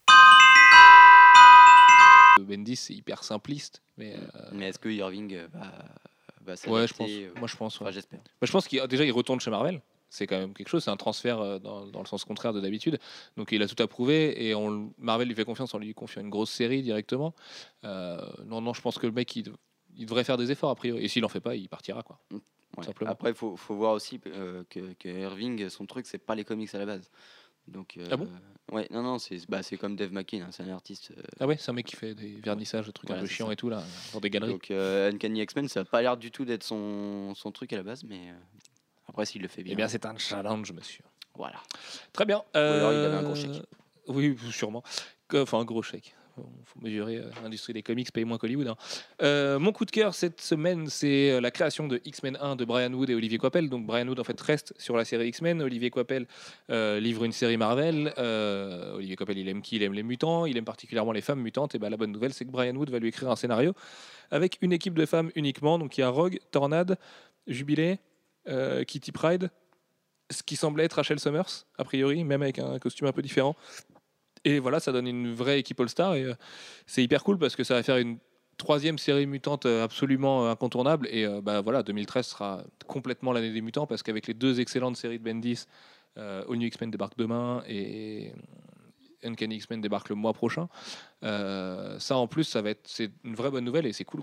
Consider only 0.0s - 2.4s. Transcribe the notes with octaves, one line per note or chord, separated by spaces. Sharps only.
C6 D#6 G6 D#7 F#7
F#7
C7 E7
B6 D#7
B5 E6 G6
B5 D#6 F#6 D#7 F#7
E7
F#7
C7 E7
C6 D#6 G6